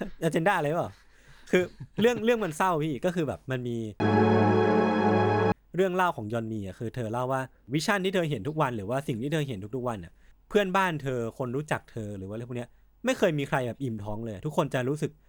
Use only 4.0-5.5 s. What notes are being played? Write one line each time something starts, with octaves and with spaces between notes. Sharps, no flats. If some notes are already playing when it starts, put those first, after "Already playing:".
Already playing: G#2 F#3 A3 G#5